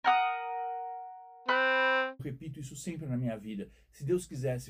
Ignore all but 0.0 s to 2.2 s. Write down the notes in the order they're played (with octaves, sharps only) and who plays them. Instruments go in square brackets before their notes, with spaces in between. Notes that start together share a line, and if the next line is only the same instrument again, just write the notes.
[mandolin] A#4 F#5 D#6
[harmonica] C4 [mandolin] B5 F#6